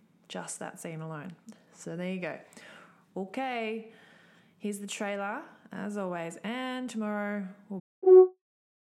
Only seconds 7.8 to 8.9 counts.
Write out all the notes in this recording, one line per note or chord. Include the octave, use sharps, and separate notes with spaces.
F#4